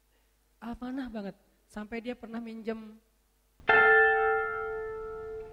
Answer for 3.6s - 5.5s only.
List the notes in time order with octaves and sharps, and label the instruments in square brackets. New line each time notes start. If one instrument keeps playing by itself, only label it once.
[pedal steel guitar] A4 F5 G5 A5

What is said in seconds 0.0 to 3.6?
Amanah banget. Sampai dia pernah minjem